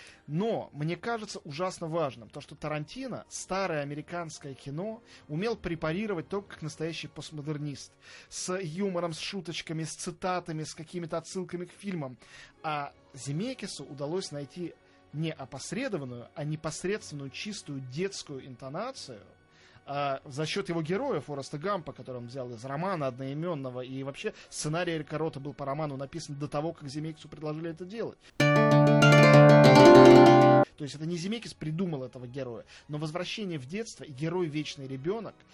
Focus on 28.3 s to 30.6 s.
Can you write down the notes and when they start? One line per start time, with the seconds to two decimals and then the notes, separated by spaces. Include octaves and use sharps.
28.40 D3 D5
28.56 A3
28.71 D3
28.87 A3
29.02 D3 F5
29.12 D5
29.18 A3
29.23 C5
29.33 D3
29.49 A3
29.64 C3 C4
29.75 G3 D4
29.85 F4
29.95 C3 G4
30.05 F4
30.10 G3 D4
30.26 C3 F4
30.41 G3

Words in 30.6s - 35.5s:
То есть это не Земекис придумал этого героя, но возвращение в детство и герой Вечный ребенок,